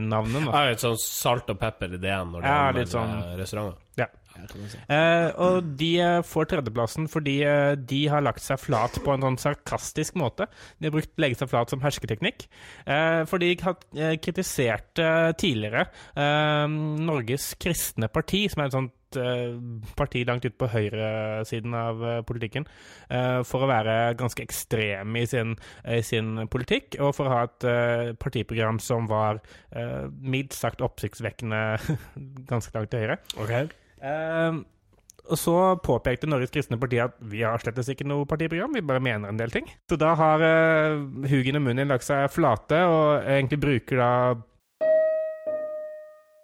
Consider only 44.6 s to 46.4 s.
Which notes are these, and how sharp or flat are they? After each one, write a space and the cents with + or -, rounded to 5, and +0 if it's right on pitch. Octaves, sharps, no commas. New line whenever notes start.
D#5 +25
D#5 -25